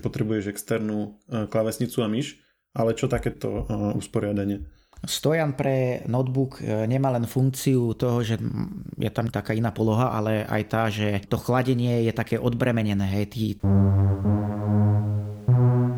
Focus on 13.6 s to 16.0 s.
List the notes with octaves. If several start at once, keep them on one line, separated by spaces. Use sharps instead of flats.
G2
G#2
B2